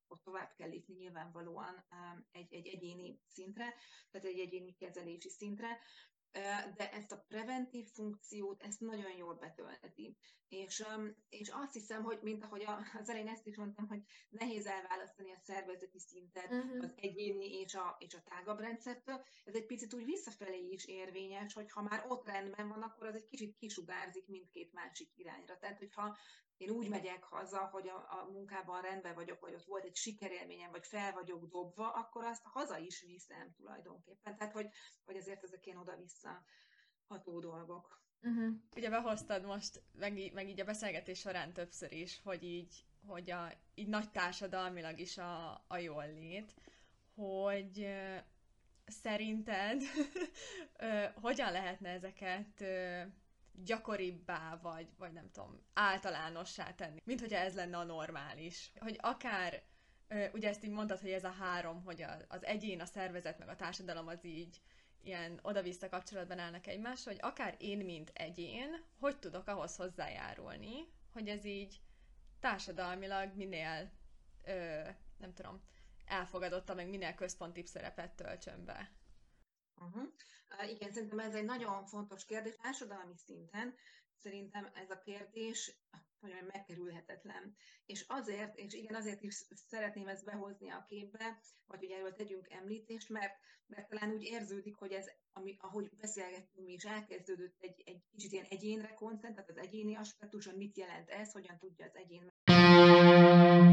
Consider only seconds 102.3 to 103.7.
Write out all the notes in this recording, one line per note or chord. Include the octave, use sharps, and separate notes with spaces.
F3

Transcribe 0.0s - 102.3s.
ott tovább kell lépni nyilvánvalóan um, egy, egy egyéni szintre, tehát egy egyéni kezelési szintre, de ezt a preventív funkciót, ezt nagyon jól betölti. És, és azt hiszem, hogy mint ahogy az elején ezt is mondtam, hogy nehéz elválasztani a szervezeti szintet uh-huh. az egyéni és a, és a tágabb rendszertől, ez egy picit úgy visszafelé is érvényes, hogy ha már ott rendben van, akkor az egy kicsit kisugárzik mindkét másik irányra. Tehát, hogyha én úgy megyek haza, hogy a, a munkában rendben vagyok, vagy ott volt egy sikerélményem, vagy fel vagyok dobva, akkor azt haza is viszem tulajdonképpen. Tehát, hogy, hogy ezért ezek ilyen oda-vissza ható dolgok. Uh-huh. Ugye behoztad most, meg, meg így a beszélgetés során többször is, hogy így, hogy a, így nagy társadalmilag is a, a jól lét, hogy szerinted hogyan lehetne ezeket uh, gyakoribbá, vagy, vagy nem tudom, általánossá tenni, mint hogyha ez lenne a normális. Hogy akár, ugye ezt így mondtad, hogy ez a három, hogy az egyén, a szervezet, meg a társadalom az így ilyen oda-vissza kapcsolatban állnak egymással, hogy akár én, mint egyén, hogy tudok ahhoz hozzájárulni, hogy ez így társadalmilag minél, ö, nem tudom, elfogadotta, meg minél központibb szerepet töltsön be. Uh-huh. Uh, igen, szerintem ez egy nagyon fontos kérdés. Társadalmi szinten szerintem ez a kérdés hogy megkerülhetetlen. És azért, és igen, azért is szeretném ezt behozni a képbe, vagy hogy erről tegyünk említést, mert, mert talán úgy érződik, hogy ez, ami, ahogy beszélgettünk mi is, elkezdődött egy, egy kicsit ilyen egyénre koncentrált, az egyéni aspektuson, mit jelent ez, hogyan tudja az egyén